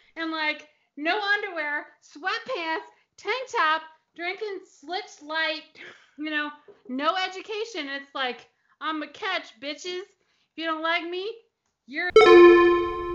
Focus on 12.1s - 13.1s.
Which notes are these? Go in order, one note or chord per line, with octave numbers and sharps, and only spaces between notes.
A4
F#5
F4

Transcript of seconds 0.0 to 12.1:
and like no underwear, sweatpants, tank top, drinking Schlitz light, you know, no education. It's like I'm a catch, bitches. If you don't like me, you're